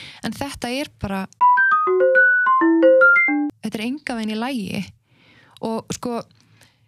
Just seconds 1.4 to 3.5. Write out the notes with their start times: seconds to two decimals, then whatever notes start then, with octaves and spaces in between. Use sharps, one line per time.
1.41 B5
1.57 G6
1.71 D#6
1.87 F#4
2.00 C5
2.15 F#6
2.46 C6
2.61 E4
2.83 C5
3.01 F6
3.16 C7
3.28 D4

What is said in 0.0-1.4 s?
En þetta er bara,